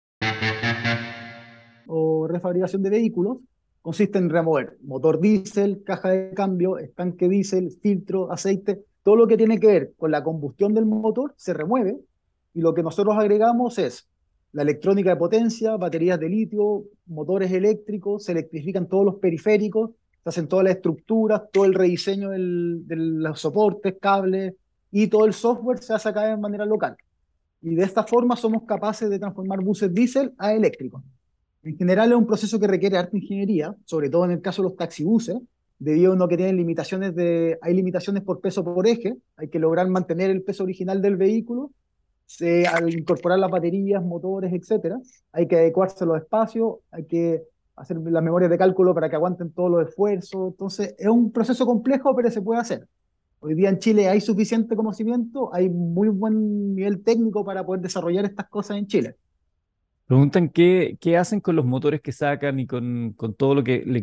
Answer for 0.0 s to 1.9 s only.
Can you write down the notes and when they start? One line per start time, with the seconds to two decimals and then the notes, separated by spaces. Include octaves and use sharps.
0.22 A2
0.42 A2
0.63 A#2
0.85 A#2